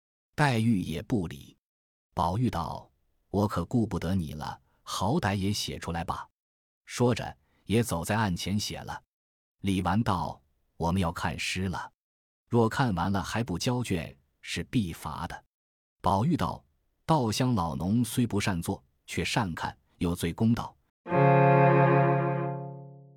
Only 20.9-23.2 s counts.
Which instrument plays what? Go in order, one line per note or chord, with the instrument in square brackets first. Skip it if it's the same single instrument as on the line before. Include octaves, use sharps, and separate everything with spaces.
[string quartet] C#3 F3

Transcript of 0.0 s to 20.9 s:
黛玉也不理。宝玉道：“我可顾不得你了，好歹也写出来吧。”说着。也走在案前写了。李纨道：“我们要看诗了，若看完了还不交卷，是必罚的。”宝玉道：“稻香老农虽不善作，却善看，有罪公道。